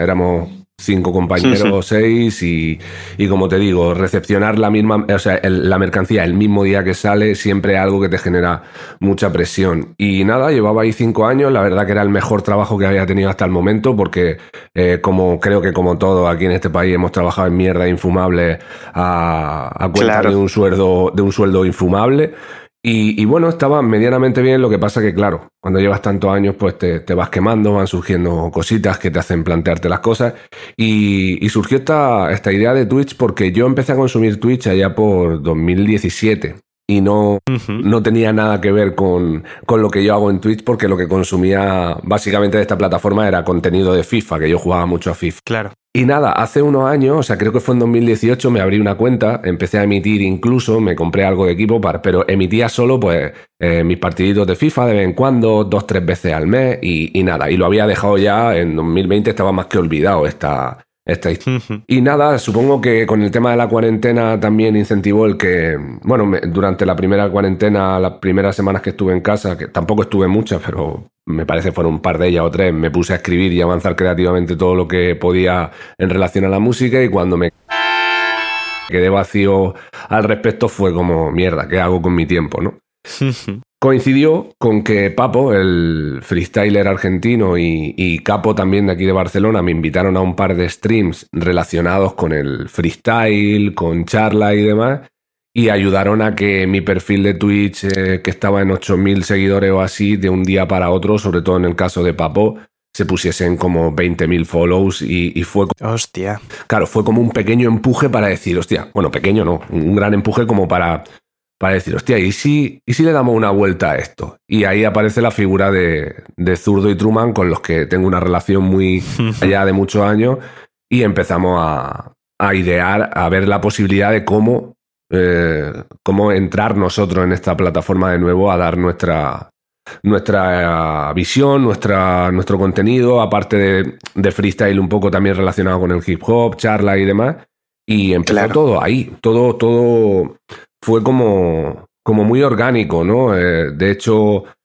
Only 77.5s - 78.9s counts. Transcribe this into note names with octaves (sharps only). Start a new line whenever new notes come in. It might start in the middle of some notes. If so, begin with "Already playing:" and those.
E4 F4 A4 G5
C#6 E6